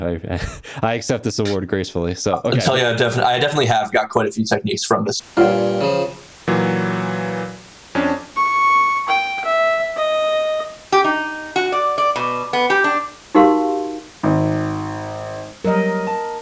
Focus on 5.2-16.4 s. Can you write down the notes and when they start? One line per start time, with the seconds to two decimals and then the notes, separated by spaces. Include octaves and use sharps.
5.37 G2 A#2 F4 C#5 G5
5.81 C#3 F3
6.47 A#2 E3 F#3
7.95 F2 C#4 D4
8.36 C#6
9.09 G5
9.45 E5
9.97 D#5
10.92 G4
11.04 D#4
11.56 F#4
11.72 D5
11.98 D5
12.16 B2
12.53 B3
12.70 G4
12.84 D4
13.35 D#4 F#4 G4 A#4 F5 C6
14.23 G#1
15.65 F#3 G3 A#4 D#5
16.07 A5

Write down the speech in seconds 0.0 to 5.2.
I, I accept this award gracefully. So okay. I'll tell you, I definitely, I definitely have got quite a few techniques from this